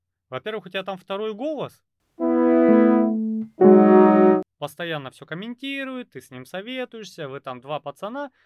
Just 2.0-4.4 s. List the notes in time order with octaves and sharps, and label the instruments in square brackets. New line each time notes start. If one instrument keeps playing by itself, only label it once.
[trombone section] B3 E4
[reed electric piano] A3
[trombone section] F#3 D#4 [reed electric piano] G#3 F#4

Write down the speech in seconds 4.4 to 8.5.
постоянно все комментирует, ты с ним советуешься, вы там два пацана,